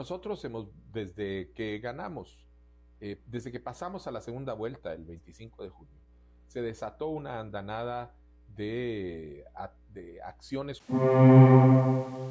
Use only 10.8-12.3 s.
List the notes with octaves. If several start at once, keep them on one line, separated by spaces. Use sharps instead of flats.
C3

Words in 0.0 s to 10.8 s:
nosotros hemos, desde que ganamos, eh, desde que pasamos a la segunda vuelta el 25 de junio, se desató una andanada de, acciones